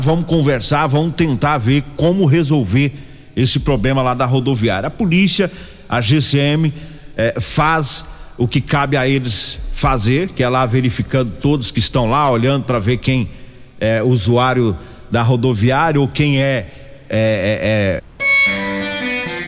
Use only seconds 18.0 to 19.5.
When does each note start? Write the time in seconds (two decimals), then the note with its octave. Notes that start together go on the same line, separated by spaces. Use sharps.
18.20 C#5
18.46 G2
18.81 D4
19.02 B3
19.26 F3